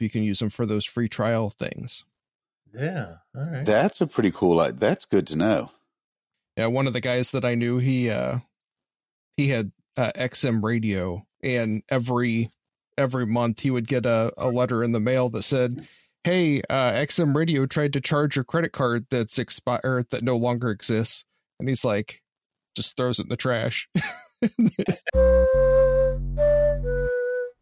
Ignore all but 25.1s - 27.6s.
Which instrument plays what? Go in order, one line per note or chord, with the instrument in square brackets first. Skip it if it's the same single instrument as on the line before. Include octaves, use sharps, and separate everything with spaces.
[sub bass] B1 [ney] C5
[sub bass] F#1
[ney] D5
B4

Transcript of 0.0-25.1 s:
You can use them for those free trial things. Yeah. All right. That's a pretty cool. i- That's good to know. Yeah, one of the guys that I knew, he uh he had uh, XM radio and every every month he would get a, a letter in the mail that said, "Hey, uh XM radio tried to charge your credit card that's expired that no longer exists." And he's like just throws it in the trash. and